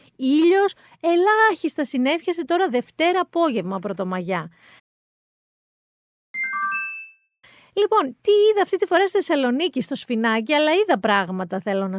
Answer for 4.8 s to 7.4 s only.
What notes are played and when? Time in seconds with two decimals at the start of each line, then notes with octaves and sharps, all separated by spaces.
6.34 C7
6.44 G6
6.53 D6
6.62 G6
6.72 E7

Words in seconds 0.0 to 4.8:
Ήλιος, ελάχιστα συνέφιασε τώρα Δευτέρα απόγευμα πρωτομαγιά.